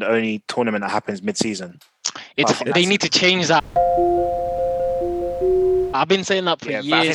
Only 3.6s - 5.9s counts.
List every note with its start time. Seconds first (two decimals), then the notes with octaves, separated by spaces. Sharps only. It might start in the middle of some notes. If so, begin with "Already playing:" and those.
3.76 C5 F5
3.97 F4
4.17 C5
4.39 C5
4.58 C5
4.80 C5
5.01 F4
5.21 C5
5.41 F#4
5.62 F#4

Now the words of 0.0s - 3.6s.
the only tournament that happens mid-season. It's I they that's- need to change that.